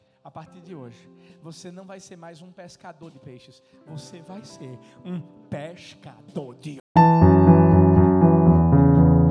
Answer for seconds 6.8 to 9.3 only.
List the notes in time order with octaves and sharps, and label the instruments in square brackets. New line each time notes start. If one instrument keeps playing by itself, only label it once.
[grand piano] E3 A5
F#2
E3
F#2
F#2
E3
E2
C#3
E2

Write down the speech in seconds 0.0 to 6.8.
a partir de hoje, você não vai ser mais um pescador de peixes, você vai ser um pescador de